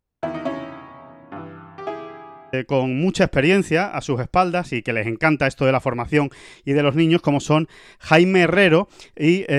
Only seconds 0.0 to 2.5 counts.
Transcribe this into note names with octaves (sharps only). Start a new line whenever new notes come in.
E2 D#3 E4
D#4
C#4 E4
G2 E3
G4
E4 G#4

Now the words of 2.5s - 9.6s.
con mucha experiencia a sus espaldas y que les encanta esto de la formación y de los niños, como son Jaime Herrero y